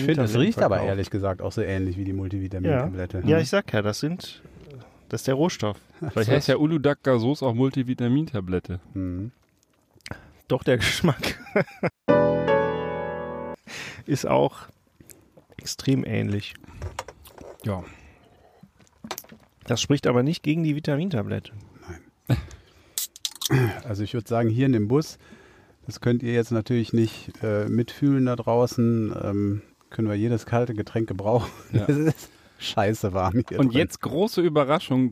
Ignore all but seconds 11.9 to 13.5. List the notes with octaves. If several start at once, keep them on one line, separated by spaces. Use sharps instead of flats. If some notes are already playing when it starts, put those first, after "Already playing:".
E2 B2 G#3 D4 B4 D5
A4 C#5